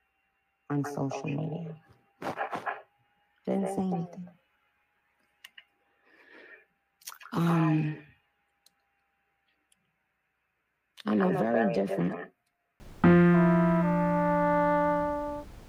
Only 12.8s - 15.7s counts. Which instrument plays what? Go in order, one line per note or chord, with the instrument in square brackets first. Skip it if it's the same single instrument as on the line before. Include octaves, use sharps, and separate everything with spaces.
[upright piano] F3
[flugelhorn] E4
D4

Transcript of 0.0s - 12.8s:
on social media. Didn't say anything. Um, I'm a very different